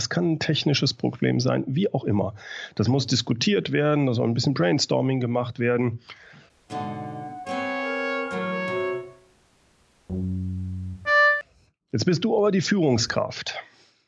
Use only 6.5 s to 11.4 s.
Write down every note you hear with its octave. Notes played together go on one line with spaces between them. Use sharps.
G#2 B2 D3 F#5
B3 C4 G#4 C#5 F#5
A#4
E3 F#3 A3 C#5
C3 F#4
F#2
D5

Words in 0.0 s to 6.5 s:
Das kann ein technisches Problem sein, wie auch immer. Das muss diskutiert werden, da soll ein bisschen Brainstorming gemacht werden.